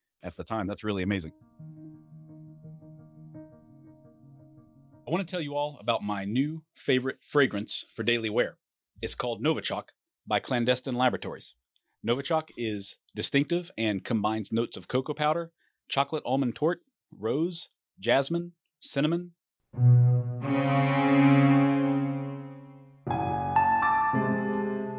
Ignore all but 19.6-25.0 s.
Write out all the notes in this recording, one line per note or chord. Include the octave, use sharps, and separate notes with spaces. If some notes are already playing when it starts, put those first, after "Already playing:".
B2
C#3 C4
F#1 G#5
A5
D6 A6
C3 G#3